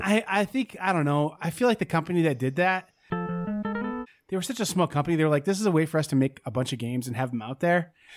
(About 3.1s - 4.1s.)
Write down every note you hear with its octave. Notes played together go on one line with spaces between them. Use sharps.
F3 A4
F3
G#3
G#3 A4
A#4
B3 A4